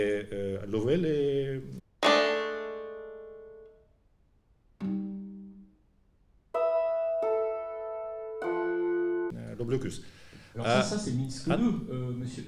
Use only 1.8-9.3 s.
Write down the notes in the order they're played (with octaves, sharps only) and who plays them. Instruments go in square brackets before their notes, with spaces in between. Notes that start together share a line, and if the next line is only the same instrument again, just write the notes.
[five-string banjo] G#3 A3 D4
[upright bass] G3 D#4
[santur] B4 E5 D#6
A4
F3 F#5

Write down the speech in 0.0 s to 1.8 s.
euh, lever les,